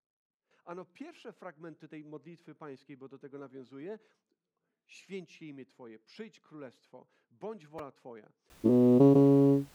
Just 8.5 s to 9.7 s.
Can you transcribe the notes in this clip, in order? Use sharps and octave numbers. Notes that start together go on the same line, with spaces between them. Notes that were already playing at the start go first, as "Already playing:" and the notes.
A2
B2
C#3
C#3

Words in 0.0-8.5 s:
Ano pierwsze fragmenty tej modlitwy pańskiej, bo do tego nawiązuje, święć się imię Twoje, przyjdź królestwo, bądź wola Twoja.